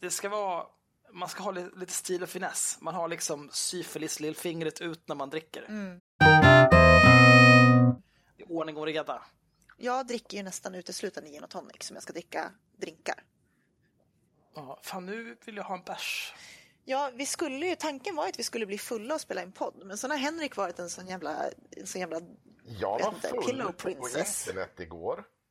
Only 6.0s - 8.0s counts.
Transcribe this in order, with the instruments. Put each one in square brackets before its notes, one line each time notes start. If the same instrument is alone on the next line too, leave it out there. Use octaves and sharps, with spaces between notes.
[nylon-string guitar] D#3 A#4 [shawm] G5
[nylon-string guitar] C3 D4 [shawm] F4
[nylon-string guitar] E2 C5 [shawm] D#5
[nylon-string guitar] B2 C4